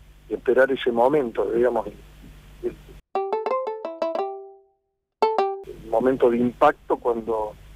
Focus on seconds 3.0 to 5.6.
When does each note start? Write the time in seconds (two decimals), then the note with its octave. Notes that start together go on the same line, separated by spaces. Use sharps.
3.15 G4
3.32 A4
3.46 A4
3.51 C5
3.67 A4
3.85 E4
4.02 E4
4.15 E4
4.19 G4
5.22 A4
5.38 G4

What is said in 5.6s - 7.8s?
momento de impacto cuando